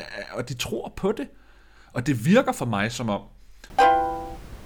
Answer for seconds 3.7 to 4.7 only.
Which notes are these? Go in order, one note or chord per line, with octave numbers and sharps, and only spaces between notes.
E4 F4 B4 G5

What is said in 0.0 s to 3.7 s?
og de tror på det. Og det virker for mig som om,